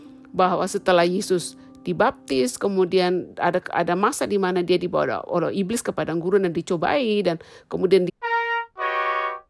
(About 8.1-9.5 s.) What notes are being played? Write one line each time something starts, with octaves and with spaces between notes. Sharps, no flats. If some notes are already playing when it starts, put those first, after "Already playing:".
A#4 A#5
F#4 G4 B4 C#5 D#5 D6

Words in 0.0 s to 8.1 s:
bahwa setelah Yesus dibaptis, kemudian ada ada masa di mana dia dibawa oleh iblis ke padang gurun dan dicobai dan kemudian di